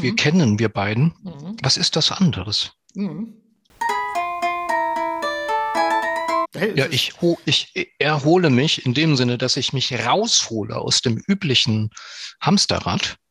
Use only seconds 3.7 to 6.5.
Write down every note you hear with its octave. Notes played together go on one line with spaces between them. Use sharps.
A#5
G#4 B5
F4
F4
E4 A#5
E4
D5
A4
E4 G#5
A5
E4 A#5
B5
E4 C6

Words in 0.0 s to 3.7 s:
wir kennen, wir beiden? Mhm. Was ist das anderes? Mhm.